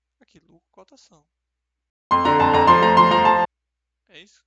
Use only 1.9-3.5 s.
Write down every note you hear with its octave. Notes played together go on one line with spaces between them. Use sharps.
F2 C6
D3 A#5
F2 A5
F2 A#5
F3 C6
A3 A#5
F3 C6
F3 A#5
A5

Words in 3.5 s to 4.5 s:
É isso?